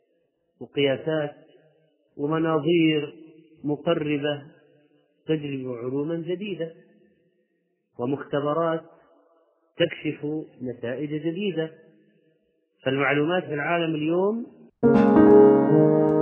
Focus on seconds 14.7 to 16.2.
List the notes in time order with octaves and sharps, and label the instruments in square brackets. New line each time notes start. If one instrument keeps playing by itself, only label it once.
[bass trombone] C#3 [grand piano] A#3
[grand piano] G#3
D#4
G#4
[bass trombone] D#3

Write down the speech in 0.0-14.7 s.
وقياسات ومناظير مقربة تجلب علوما جديدة ومختبرات تكشف نتائج جديدة. فالمعلومات في العالم اليوم